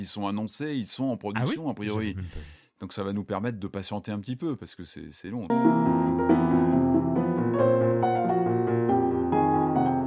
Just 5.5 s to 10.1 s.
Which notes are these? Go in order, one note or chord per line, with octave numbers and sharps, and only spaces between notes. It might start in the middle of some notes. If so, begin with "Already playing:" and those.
Already playing: C3 A#3 A#4
E3
F2
F2
A#4
E3 B3 B4
F2
C3
E3
F3 B3 B4
A#2
C#5
A#2 C4 C5
A#2
A#2 F#5
F5
F3 F#4 F#5
A#2
A#2
F2 G4 G5
F2
D#3 G#4 G#5
F2
C3 F#5
G5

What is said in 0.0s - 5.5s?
sont annoncés, ils sont en production ah oui? a priori. Donc ça va nous permettre de patienter un petit peu parce que c'est long.